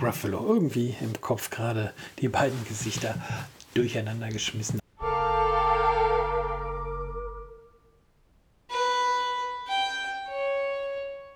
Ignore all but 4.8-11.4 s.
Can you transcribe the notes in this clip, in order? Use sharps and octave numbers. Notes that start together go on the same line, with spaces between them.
F#1 A4 A#4 F5 G5 D6
B4
G5
C#5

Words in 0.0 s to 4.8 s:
Ruffalo. Irgendwie im Kopf gerade die beiden Gesichter durcheinander geschmissen.